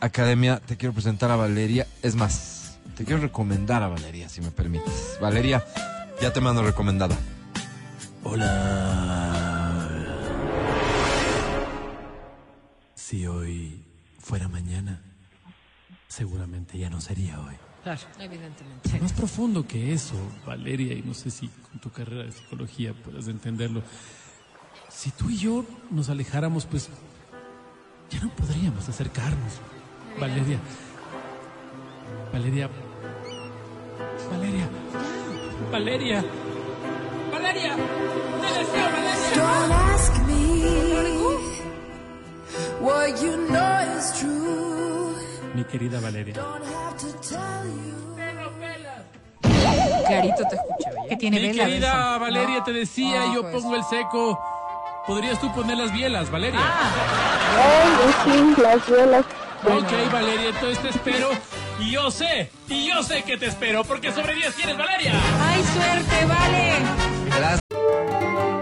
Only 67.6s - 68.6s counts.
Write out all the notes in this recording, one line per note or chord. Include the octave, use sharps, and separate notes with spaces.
A4 D5
E2 E3
C#4 G4
G3 F4
G3 D4 G4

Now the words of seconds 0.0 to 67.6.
Academia, te quiero presentar a Valeria. Es más, te quiero recomendar a Valeria, si me permites. Valeria, ya te mando recomendada. Si hoy fuera mañana, seguramente ya no sería hoy. Evidentemente. Más profundo que eso, Valeria, y no sé si con tu carrera de psicología puedas entenderlo. Si tú y yo nos alejáramos, pues ya no podríamos acercarnos. Valeria. Valeria. Valeria. Valeria. Valeria. Te deseo, Valeria. Don't ask me what you know is true. Mi querida Valeria. Clarito te escuché, oye. Que tiene Mi vela. querida Valeria, te decía, Ah, yo pues. pongo el seco. ¿Podrías tú poner las bielas, Valeria? Ay, sí, las velas. Ok, Valeria, entonces te espero. Y yo sé, y yo sé que te espero, porque sobre 10 tienes, Valeria. ¡Ay, suerte, vale! Verás